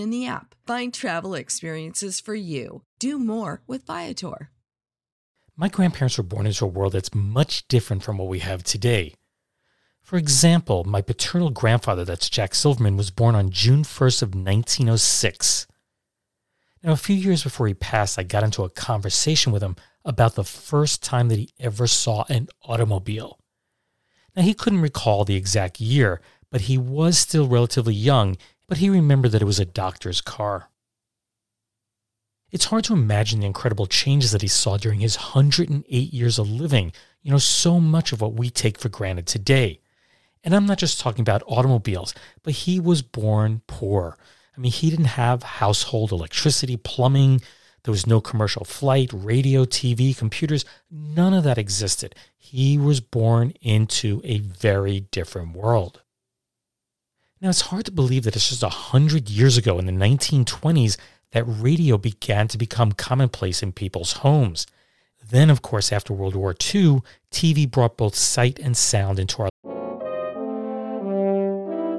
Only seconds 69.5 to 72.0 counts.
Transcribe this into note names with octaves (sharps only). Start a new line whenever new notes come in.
F#2 B2 F3 A3 B3 C#4
F2 C3 F#3 C5 D#5
A3 C4
G3
G3 B3 D#4 E4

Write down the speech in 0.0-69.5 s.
in the app. Find travel experiences for you. Do more with Viator. My grandparents were born into a world that's much different from what we have today. For example, my paternal grandfather, that's Jack Silverman, was born on June 1st of 1906. Now, a few years before he passed, I got into a conversation with him about the first time that he ever saw an automobile. Now, he couldn't recall the exact year, but he was still relatively young, but he remembered that it was a doctor's car. It's hard to imagine the incredible changes that he saw during his 108 years of living, you know, so much of what we take for granted today. And I'm not just talking about automobiles, but he was born poor. I mean, he didn't have household electricity, plumbing, there was no commercial flight, radio, TV, computers. None of that existed. He was born into a very different world. Now, it's hard to believe that it's just 100 years ago in the 1920s that radio began to become commonplace in people's homes. Then, of course, after World War II, TV brought both sight and sound into our